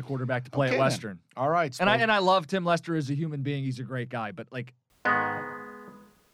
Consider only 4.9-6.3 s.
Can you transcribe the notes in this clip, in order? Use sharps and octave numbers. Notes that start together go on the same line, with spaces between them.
G#2 D#3 G#3 B3